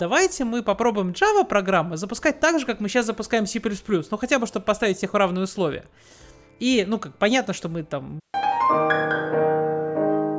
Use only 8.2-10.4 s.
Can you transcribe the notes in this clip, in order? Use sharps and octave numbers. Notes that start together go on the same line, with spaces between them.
G5
G#5
A#5
C6
D#3 A#3 D#4 D6
G#6
G6
D#3 A#3 D#4
D#3 G#3 D#4